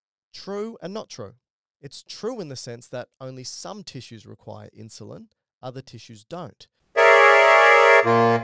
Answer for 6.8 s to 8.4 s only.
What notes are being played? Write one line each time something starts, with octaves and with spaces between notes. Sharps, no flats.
G#4 A#4 C#5 D5 E5
A#2 A#3 F4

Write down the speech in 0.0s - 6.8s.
true and not true. It's true in the sense that only some tissues require insulin, other tissues don't.